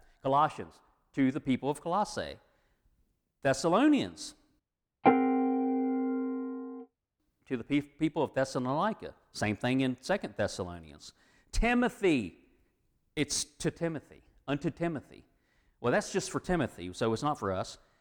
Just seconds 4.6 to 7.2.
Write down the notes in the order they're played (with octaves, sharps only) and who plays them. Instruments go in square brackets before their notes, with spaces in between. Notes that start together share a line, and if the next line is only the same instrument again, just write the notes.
[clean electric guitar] C4 G#4 A#4 C5 F#5 G5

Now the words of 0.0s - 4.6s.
Colossians, to the people of Colossae. Thessalonians,